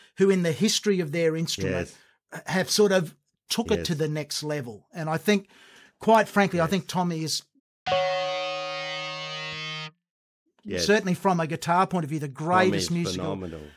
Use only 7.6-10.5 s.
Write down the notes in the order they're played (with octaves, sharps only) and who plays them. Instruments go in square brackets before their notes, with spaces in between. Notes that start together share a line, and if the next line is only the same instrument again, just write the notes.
[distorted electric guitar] D#3 [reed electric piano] C#5 F#5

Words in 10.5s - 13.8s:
Yes. certainly from a guitar point of view the greatest musical phenomenal.